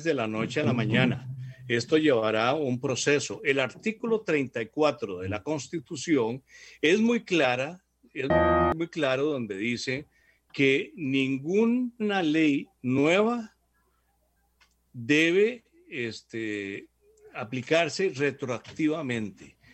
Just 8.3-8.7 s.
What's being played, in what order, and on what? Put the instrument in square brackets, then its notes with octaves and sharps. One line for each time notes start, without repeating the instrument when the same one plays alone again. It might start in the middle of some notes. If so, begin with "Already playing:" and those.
Already playing: [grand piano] E2 F3 D#5